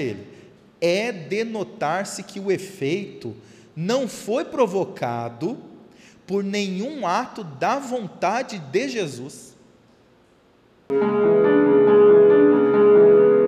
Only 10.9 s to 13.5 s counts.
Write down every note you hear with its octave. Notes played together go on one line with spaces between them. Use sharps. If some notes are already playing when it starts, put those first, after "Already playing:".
Already playing: C#3
G#3
E3
D4
C#3
G#3
E3
D4
C#3
G#3
E3
B3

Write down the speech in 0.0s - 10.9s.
ele. É denotar-se que o efeito não foi provocado por nenhum ato da vontade de Jesus